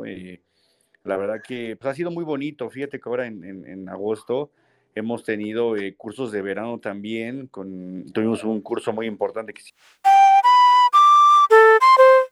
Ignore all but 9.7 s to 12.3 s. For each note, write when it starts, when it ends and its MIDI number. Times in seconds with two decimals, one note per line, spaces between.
10.05 10.40 79
10.44 10.87 83
10.93 11.45 86
11.51 11.77 69
11.81 11.98 84
11.98 12.17 72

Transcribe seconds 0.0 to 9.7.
Eh, la verdad que pues, ha sido muy bonito, fíjate que ahora en, agosto hemos tenido eh, cursos de verano también, con, tuvimos un curso muy importante que se